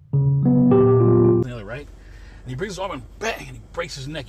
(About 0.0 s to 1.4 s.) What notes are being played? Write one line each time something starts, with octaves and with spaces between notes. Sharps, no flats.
C#3
F#3 B3
A#2 G4
F#3 B3 F4
F4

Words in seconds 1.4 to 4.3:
on the other, right? And he brings his arm and bang, and he breaks his neck